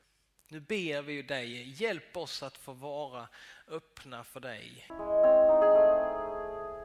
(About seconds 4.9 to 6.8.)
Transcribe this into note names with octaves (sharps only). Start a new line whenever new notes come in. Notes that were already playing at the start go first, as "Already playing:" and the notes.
Already playing: C#4 E4 C#5
G#3
C4 C#5
D#4
G#4
A3